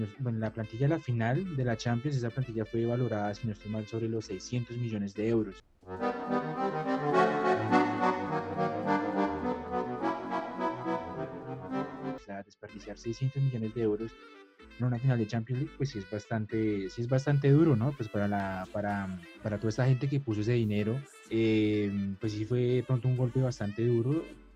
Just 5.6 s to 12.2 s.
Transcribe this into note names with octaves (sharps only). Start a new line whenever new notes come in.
F#2
D#3 G3 B3
F#2
D#3 G3 B3
D#3
G3 C4
D#3
G3 C4
D3
F3 A3 C#4 F#4
D3
F3 A3 C#4 F#4
A2
F#3 B3 D4 F#4
A2
F#3 B3 D4 F#4
G2
D#3 F#3 A#3
G2
D#3 F#3 A#3
G#2
D#3 G3 A#3 D4
G#2
D#3 G3 A#3 D4
D#2
D3 F#3 B3
D#2
D3 F#3 B3
B2
F#3 A#3 C#4 E4
B2
F#3 A#3 C#4 E4
B2
F#3 B3 E4
B2
F#3 B3 E4
F2
C3 D#3
F2
C3 D#3
F#2
D3 G3 C4
F#2
D3 G3 C4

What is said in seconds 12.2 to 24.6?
O sea, desperdiciar 600 millones de euros en una final de Champions League, pues sí es bastante, sí es bastante duro, ¿no? Pues para, la, para, para toda esta gente que puso ese dinero, eh, pues sí fue pronto un golpe bastante duro